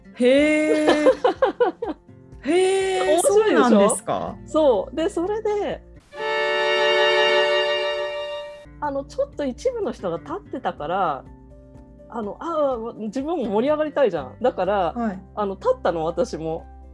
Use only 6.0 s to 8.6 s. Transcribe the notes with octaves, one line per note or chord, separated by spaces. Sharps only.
F#4 A4 D5 A#5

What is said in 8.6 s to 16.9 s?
あのちょっと一部の人が立ってたからあのああ自分も盛り上がりたいじゃん。だから、はい。あの立ったの私も。